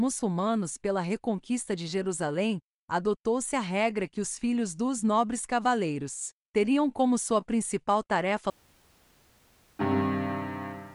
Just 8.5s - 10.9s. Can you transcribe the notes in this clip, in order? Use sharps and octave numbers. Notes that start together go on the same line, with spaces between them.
G2 C3 D#3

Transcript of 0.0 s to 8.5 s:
muçulmanos pela reconquista de Jerusalém, adotou-se a regra que os filhos dos nobres cavaleiros teriam como sua principal tarefa